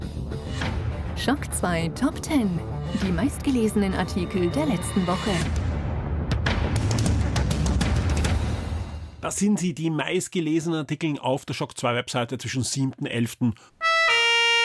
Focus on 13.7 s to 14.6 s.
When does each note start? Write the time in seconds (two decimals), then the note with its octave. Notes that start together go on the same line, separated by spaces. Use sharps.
13.83 E5
14.09 A#4